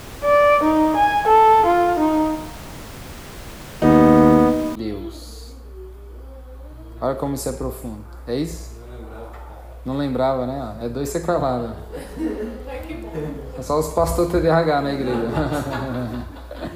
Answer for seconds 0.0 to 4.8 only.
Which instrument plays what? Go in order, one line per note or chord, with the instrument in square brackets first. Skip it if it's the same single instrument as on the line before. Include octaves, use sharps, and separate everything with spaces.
[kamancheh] D5
D#4
G#5
A4
F4
D#4
[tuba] D#2 [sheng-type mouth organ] B3 [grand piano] D#4